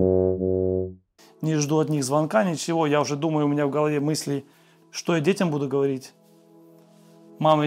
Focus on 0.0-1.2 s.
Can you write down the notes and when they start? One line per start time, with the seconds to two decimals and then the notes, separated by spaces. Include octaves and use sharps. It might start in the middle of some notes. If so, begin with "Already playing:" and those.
Already playing: F#2
0.38 F#2